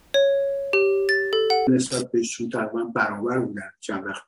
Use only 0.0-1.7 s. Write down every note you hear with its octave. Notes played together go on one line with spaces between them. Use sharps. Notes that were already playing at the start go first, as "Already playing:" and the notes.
C#5
G4
A6
A4
F#5